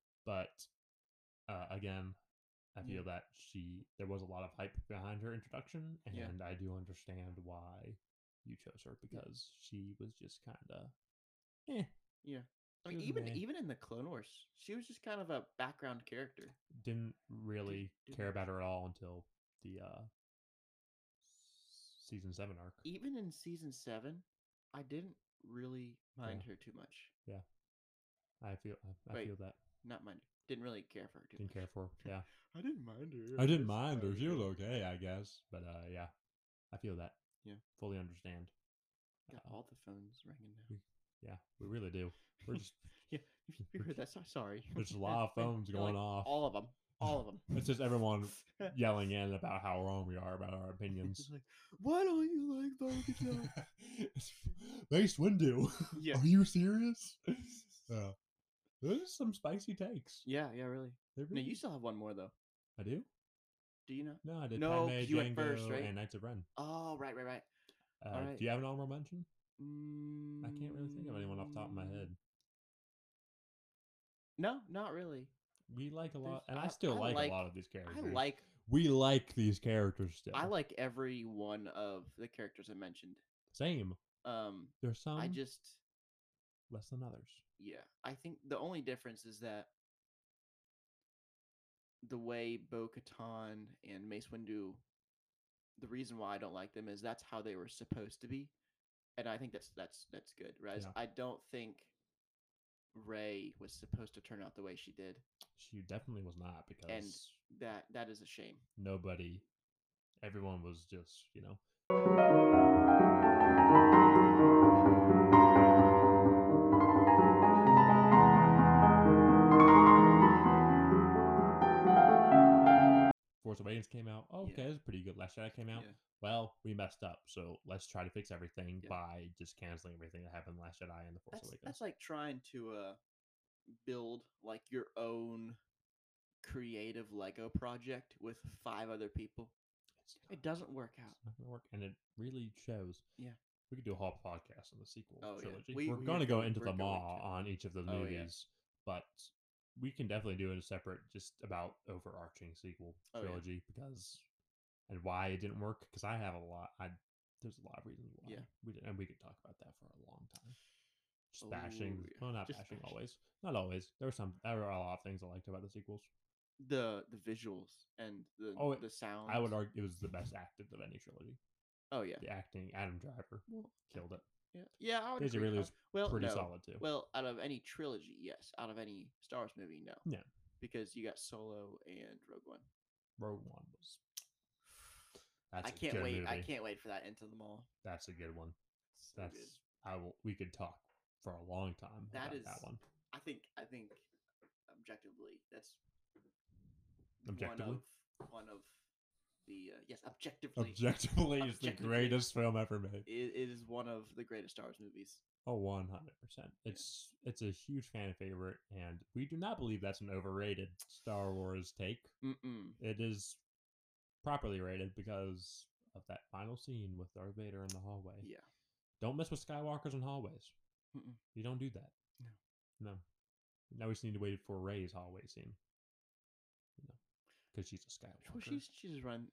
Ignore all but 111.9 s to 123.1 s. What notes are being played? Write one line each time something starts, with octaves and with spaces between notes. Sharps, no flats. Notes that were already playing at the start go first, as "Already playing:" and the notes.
Already playing: F#3 B4 C#5
F#3
D#5 F5
D#3
F#2 E5 F#5
F#2
F5 G5
F#3
A3 G5 A5
G5 A5
F#2
G#5 A#5
D#3
A5 B5
F#3 A#5 C6
F#3
D#3
G2
G2
F#3
G2 A#5 C6
G2
G2
G2
G2
D#3
G2 B5
C6
A5 B5
G2
G#5 A#5
F#3
G#3 G#5 A#5
C3 A#5
A5 B5
G#3
E2 A#5 C6
E2
E2
G#3
D#3
E2
D#3 C6
C#6
A#5 C6
G#3
A#5 C6
E2
F#3 A5 B5
E2
C#3
F#3
A3
F#3
F#3 G5 A5
F#3 F#5
F5 G5
A3
C#3 E5 F#5
C#3
F5 G5
C#3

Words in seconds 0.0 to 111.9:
but uh, again, I Yeah. feel that she there was a lot of hype behind her introduction, and Yeah. I do understand why you chose her because she was just kind of, eh, yeah, I mean, even meh. even in the Clone Wars, she was just kind of a background character. didn't really didn't care about her at all until the uh season seven arc. Even in season seven, I didn't really mind her too much. Yeah, I feel I, I Wait. feel that Not mind. Didn't really care for her too didn't much. care for. her. Yeah, I didn't mind her. I didn't mind her. She was okay, I guess. But uh, yeah, I feel that. Yeah. fully understand. Got Uh, all the phones ringing now. Yeah, we really do. We're just Yeah, you heard that? So- Sorry. there's a lot of phones going like, off. All of them. All of them. It's just everyone yelling in about how wrong we are about our opinions. It's like, why don't you like Bo-Katan? Mace Windu. Yeah. Are you serious? Uh, those are some spicy takes. yeah, yeah, really. They No, really- you still have one more though. I do. Do you know? No, I did. No, Padme, you went Jango, first, right? and Knights of Ren. Oh, right, right, right. Uh, Alright. Do you have an honorable mention? Mm, I can't really think of anyone off the top of my head. No, not really. We like a lot, There's- and I, I- still I like, like- a lot of these characters. I like We like these characters still. I like every one of the characters I mentioned. Same. Um, There's some I just less than others. yeah, I think the only difference is that the way Bo Katan and Mace Windu, the reason why I don't like them is that's how they were supposed to be, and I think that's that's that's good. Whereas Yeah. I don't think Rey was supposed to turn out the way she did. She definitely was not because and That that is a shame. nobody, everyone was just you know,